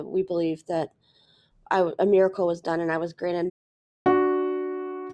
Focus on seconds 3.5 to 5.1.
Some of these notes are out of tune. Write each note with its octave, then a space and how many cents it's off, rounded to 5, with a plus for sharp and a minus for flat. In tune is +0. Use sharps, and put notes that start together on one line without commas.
D4 +0 F#4 +0